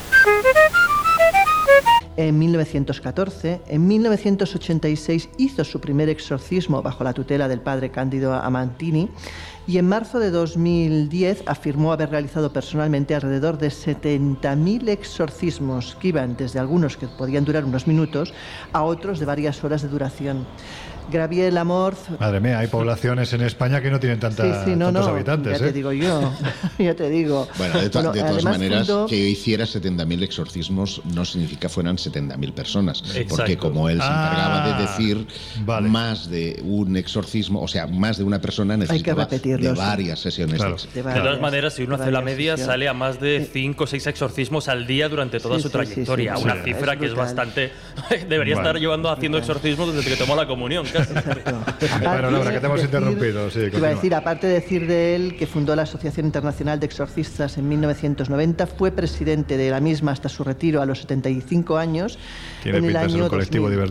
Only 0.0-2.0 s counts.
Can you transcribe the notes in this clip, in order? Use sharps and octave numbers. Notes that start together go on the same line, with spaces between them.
G6
G#4
C5
D#5
F6
D6
E6
E5
G5
D#6
C#5
A#5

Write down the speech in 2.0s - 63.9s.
en 1914. En 1986 hizo su primer exorcismo bajo la tutela del padre Cándido Amantini y en marzo de 2010 afirmó haber realizado personalmente alrededor de 70.000 exorcismos que iban desde algunos que podían durar unos minutos a otros de varias horas de duración. Graviel Amorz. Madre mía, hay poblaciones en España que no tienen tanta, sí, sí, no, tantos no, habitantes. Ya te ¿eh? digo yo, ya te digo. Bueno, de, to bueno, de todas maneras, fundó... que hiciera 70.000 exorcismos no significa fueran 70.000 personas. Exacto. Porque como él se encargaba Ah, de decir vale. más de un exorcismo, o sea, más de una persona necesitaba de varias sesiones. Claro. De, de, todas maneras, si uno hace la media, sesiones. sale a más de 5 o 6 exorcismos al día durante toda Sí, su sí, trayectoria. sí, sí, Una sí. cifra Es que es bastante. Debería estar llevando haciendo exorcismos desde que tomó la comunión. Bueno, Laura, que te hemos interrumpido. Sí, Iba a decir, aparte de decir de él, que fundó la Asociación Internacional de Exorcistas en 1990, fue presidente de la misma hasta su retiro a los 75 años. Tiene en el pinta de ser año un colectivo 2000.